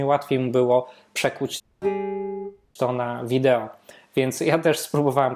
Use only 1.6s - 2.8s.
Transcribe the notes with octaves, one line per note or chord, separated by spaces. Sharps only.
G3 G4 G#4